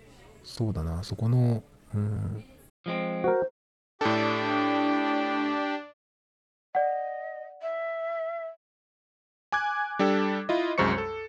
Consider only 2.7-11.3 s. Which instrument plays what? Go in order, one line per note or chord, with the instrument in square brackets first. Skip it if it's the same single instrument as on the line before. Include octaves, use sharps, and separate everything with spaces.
[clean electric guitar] F3 G#3 C4
[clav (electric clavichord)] F#4 A#4 [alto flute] C5
[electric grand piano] A2 A4 [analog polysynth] D4 [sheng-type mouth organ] G4 G5
[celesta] D5 F#5 [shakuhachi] D#5
[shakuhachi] E5
[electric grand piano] G#5 D6 F#6 G#6
G3 D4 G4 A4
E4 F4 D#5
C2 F#2 G#3 C5 C#6 C#7
A4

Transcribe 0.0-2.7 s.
そうだなそこのうん